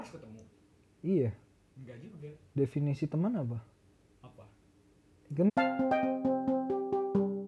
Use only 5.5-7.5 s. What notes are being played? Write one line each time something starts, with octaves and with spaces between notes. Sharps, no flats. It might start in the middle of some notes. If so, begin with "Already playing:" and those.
C4 F5 A5
C4
D#5 G5
C4
C4
C4
G4
G4
G3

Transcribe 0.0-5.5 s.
harus ketemu Iya. enggak juga Definisi teman apa Kan